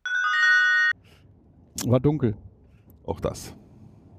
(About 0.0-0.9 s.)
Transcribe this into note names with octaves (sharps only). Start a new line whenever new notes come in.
F#6
G6
D#6
A#6
F#6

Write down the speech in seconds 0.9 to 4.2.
War dunkel. Auch das.